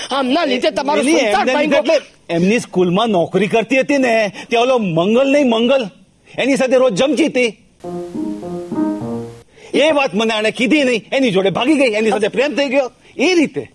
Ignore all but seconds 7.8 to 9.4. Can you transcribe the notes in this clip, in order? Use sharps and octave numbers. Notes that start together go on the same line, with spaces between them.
F3
G#3 D#4
F3
G#3 D#4
A#2